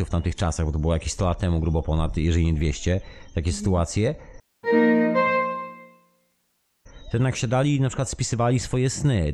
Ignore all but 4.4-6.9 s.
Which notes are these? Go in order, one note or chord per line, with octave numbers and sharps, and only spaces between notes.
F3 A#3 D#4 A#4
C5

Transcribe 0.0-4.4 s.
w tamtych czasach, bo to było jakieś 100 lat temu, grubo ponad, jeżeli nie 200, takie sytuacje.